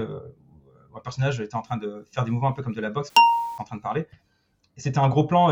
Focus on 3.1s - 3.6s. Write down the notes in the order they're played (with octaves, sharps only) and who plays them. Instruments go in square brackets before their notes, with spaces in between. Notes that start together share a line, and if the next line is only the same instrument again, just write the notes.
[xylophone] A#5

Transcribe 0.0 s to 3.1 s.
Euh, un personnage était en train de faire des mouvements un peu comme de la boxe,